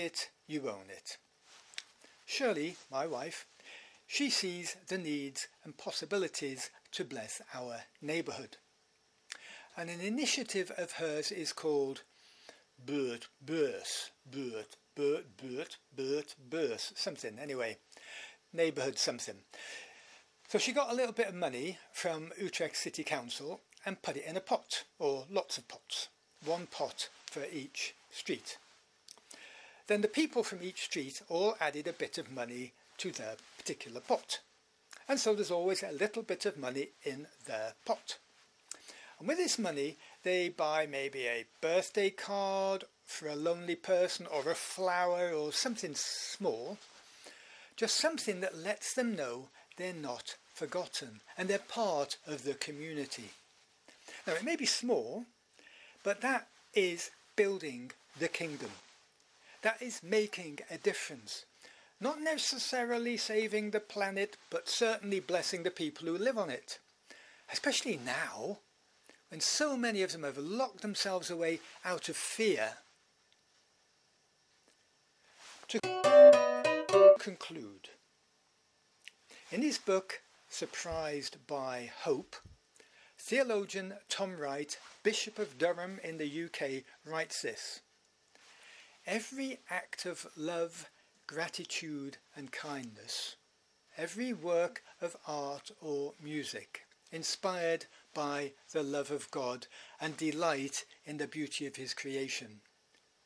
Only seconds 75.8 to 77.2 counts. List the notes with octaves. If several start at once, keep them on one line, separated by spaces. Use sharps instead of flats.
F#4
C4 F#4 D5
B3 D#5
D#4 B4
G3 F#4